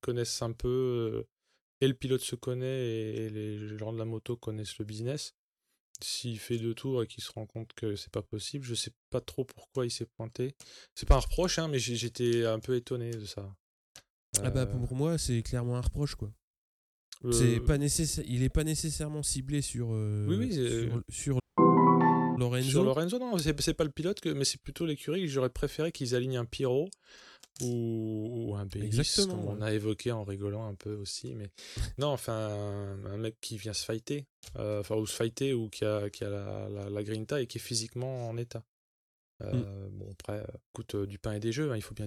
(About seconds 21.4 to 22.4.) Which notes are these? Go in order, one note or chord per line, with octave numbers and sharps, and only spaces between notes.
C3 E3 G3 B3 C6
B5
C#6
A5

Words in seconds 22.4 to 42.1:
Lorenzo. Sur Lorenzo, non, c'est pas le pilote, que, mais c'est plutôt l'écurie que j'aurais préféré qu'ils alignent un Pyro ou, ou un Bélis, comme on a évoqué en rigolant un peu aussi. Mais non, enfin, un, un mec qui vient se fighter, euh, enfin, ou se fighter, ou qui a, qui a la, la, la grinta et qui est physiquement en état. Euh, Bon, après, euh, écoute, euh, du pain et des jeux, hein, il faut bien